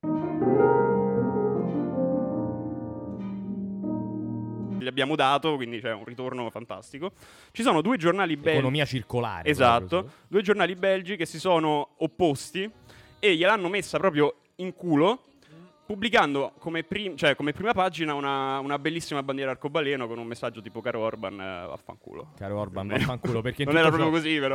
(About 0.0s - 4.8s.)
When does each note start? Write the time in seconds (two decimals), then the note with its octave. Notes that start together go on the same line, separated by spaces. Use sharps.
0.03 D#3 D#4
0.22 F4
0.41 C3 G4
0.54 G#4
0.59 A#4
0.78 G3 A#4
1.16 C3 A#4
1.35 G#4
1.55 F3 F4
1.73 D4
1.92 F3 C4
2.12 D4
2.31 A#2 D#4
2.69 A#2
3.07 G3
3.44 G3
3.82 A#2 D#4
4.21 A#2
4.59 G3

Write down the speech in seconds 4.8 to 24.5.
gli abbiamo dato, quindi c'è un ritorno fantastico, ci sono due giornali belgi. Economia circolare. Esatto, due giornali belgi che si sono opposti e gliel'hanno messa proprio in culo. Pubblicando come, prim- cioè, come prima pagina una, una bellissima bandiera arcobaleno con un messaggio tipo caro Orban, eh, vaffanculo. Caro Orban, vaffanculo perché non era proprio così, però.